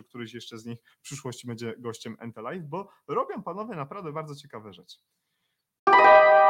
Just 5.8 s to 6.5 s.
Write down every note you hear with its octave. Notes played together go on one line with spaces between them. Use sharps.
G4
B5
D#5
G5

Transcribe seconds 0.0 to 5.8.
któryś jeszcze z nich w przyszłości będzie gościem Entelife, bo robią panowie naprawdę bardzo ciekawe rzeczy.